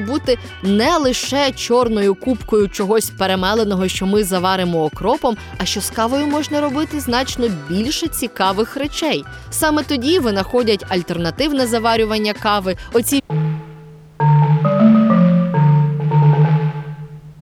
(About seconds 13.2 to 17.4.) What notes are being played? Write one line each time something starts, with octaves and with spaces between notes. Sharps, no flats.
D#3
D3
D#3
G3
A3
G3
F3
D3
D#3
D3
D#3
D#3
D#3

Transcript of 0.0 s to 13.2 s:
бути не лише чорною кубкою чогось перемеленого, що ми заваримо окропом, а що з кавою можна робити значно більше цікавих речей. Саме тоді винаходять альтернативне заварювання кави, оці